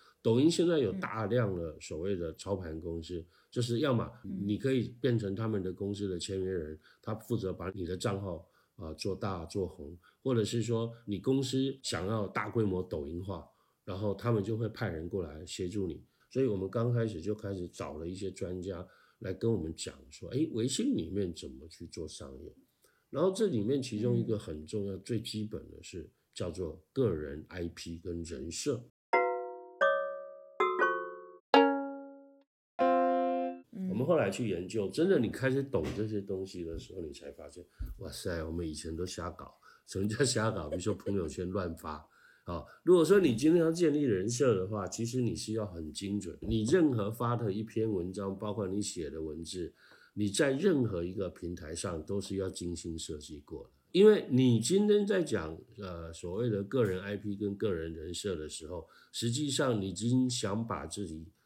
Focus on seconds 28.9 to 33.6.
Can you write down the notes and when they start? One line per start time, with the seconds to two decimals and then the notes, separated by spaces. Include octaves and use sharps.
29.13 E4 F#4 B4 F5 A#5
29.81 C#5 D#5 D6 D#6
30.60 F#4 A4 D#6 E6
30.79 F4 A4 C5 C#6
31.54 C#4 A#4
32.79 C4 F4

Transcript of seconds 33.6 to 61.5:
我们后来去研究，真的你开始懂这些东西的时候，你才发现，哇塞，我们以前都瞎搞。什么叫瞎搞？比如说朋友圈乱发。啊，如果说你今天要建立人设的话，其实你是要很精准。你任何发的一篇文章，包括你写的文字，你在任何一个平台上都是要精心设计过的。因为你今天在讲呃所谓的个人 IP 跟个人人设的时候，实际上你已经想把自己